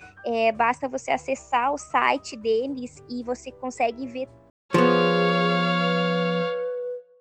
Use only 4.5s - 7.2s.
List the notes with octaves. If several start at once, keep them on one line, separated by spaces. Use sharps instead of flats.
F3 B3 G#4 C#5 F5
B4